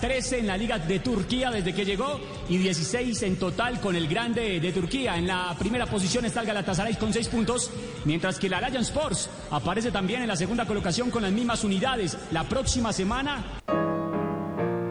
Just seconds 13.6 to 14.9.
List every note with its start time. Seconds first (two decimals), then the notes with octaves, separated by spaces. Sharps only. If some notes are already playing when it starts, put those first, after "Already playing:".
13.68 G2 E3 G#3 C#5 D#5
14.13 G2 E3 G#3
14.57 A#2 F3 A#3